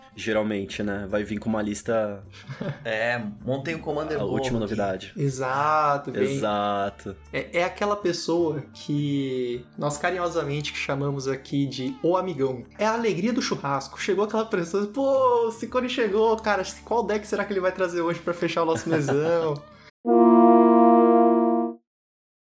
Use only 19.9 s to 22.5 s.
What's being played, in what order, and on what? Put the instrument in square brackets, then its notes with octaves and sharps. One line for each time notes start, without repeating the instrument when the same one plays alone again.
[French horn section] A#3 E4 F4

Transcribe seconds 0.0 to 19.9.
Geralmente, né? Vai vir com uma lista. É, montei um Commander a novo última aqui. novidade. Exato, bem. Exato. É, é aquela pessoa que nós carinhosamente chamamos aqui de o amigão. É a alegria do churrasco. Chegou aquela pessoa, pô, o Ciccone chegou, cara, qual deck será que ele vai trazer hoje pra fechar o nosso mesão?